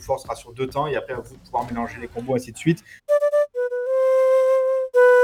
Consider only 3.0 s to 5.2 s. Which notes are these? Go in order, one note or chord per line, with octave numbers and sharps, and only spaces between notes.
D5
D5
D5
B4
B4
C5
B4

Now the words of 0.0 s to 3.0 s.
fort sera sur deux temps. Et après, vous pouvoir mélanger les combos, ainsi de suite.